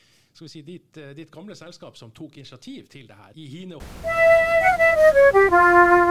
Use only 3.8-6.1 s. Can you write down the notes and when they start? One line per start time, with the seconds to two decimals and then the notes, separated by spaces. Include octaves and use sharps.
4.04 E5
4.61 F#5
4.69 F5
4.78 E5
4.96 D#5
5.14 C#5
5.33 G4
5.51 F4